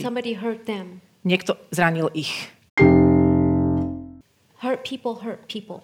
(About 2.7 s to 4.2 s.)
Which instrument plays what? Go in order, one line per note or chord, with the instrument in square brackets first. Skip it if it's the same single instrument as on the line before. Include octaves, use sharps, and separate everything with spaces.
[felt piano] F1 G4 C7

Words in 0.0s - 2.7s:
Somebody hurt them. Niekto zranil ich.